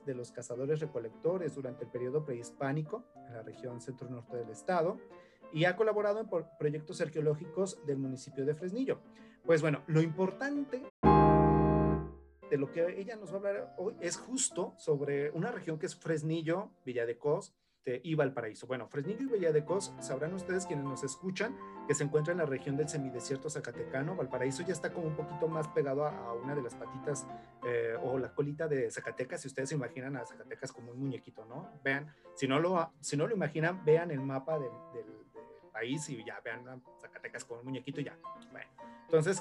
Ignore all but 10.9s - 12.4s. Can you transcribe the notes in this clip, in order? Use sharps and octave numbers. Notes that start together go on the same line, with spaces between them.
C#2 D#3 G4 G#5 C6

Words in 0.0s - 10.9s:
de los cazadores recolectores durante el periodo prehispánico en la región centro-norte del estado y ha colaborado en proyectos arqueológicos del municipio de Fresnillo. Pues bueno, lo importante